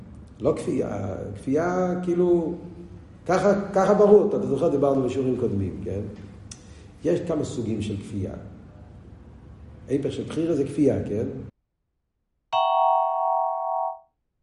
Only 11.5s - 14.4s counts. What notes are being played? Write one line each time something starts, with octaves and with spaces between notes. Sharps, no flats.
E5 F#5 G5 A#5 C#6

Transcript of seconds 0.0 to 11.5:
לא כפייה, כפייה כאילו ככה, ככה ברור, אתה זוכר, דיברנו בשיעורים קודמים, כן? יש כמה סוגים של כפייה. ההפך של בחירה זה כפייה, כן?